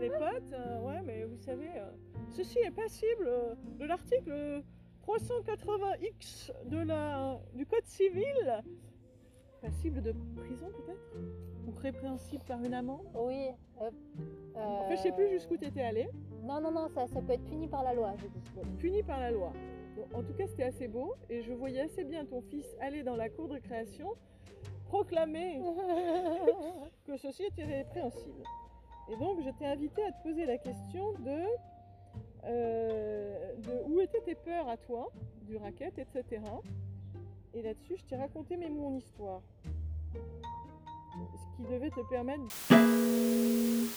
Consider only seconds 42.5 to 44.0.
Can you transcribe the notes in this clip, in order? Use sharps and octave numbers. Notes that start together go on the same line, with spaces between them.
A#3 G#4 B4 E5